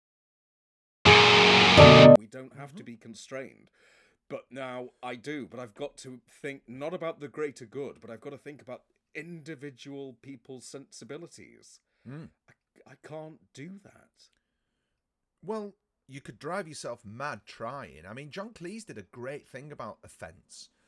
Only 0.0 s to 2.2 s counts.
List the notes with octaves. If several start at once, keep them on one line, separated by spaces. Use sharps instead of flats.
F#2 A#2 G#4
B2 D3 A3 D5 D#5